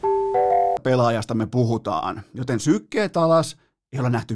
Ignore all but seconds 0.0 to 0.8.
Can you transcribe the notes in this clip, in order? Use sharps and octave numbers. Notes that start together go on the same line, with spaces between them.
G4 A5
B4 D5 F#5
F5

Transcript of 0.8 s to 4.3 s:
pelaajasta me puhutaan. Joten sykkeet alas, ei ole nähty